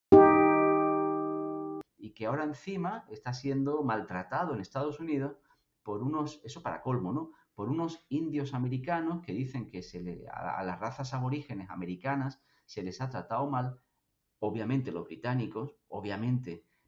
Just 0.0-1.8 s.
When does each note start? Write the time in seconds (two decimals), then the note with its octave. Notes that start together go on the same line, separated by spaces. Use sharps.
0.12 D#4 G4